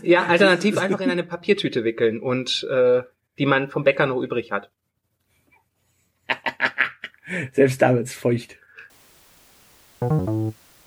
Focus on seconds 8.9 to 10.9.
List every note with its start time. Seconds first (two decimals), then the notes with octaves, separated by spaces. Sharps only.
10.02 B2
10.10 D#3
10.19 F#2
10.27 A2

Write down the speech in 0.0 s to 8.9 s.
Ja, alternativ einfach in eine Papiertüte wickeln und äh, die man vom Bäcker noch übrig hat. Selbst da wird's feucht.